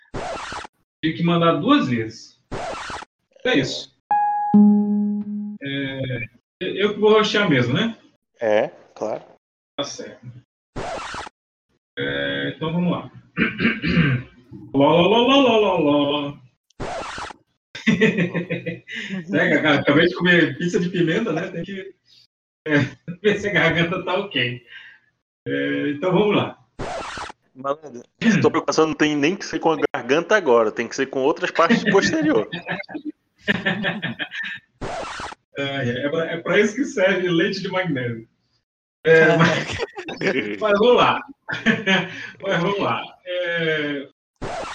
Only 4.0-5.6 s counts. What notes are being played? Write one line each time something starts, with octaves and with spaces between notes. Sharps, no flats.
G#5
G#3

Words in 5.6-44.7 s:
É, eu que vou roxear mesmo, né? É, claro. Tá certo. É, então vamos lá. Ló, ló, ló, ló, ló, ló, ló. É, cara, acabei de comer pizza de pimenta, né? Tem que é, ver se a garganta tá ok. É, então vamos lá. Malandro, sua preocupação não tem nem que ser com a garganta agora, tem que ser com outras partes posterior. É, é, pra, é pra isso que serve leite de magnésio. É, mas, mas vamos lá. Mas vamos lá. É,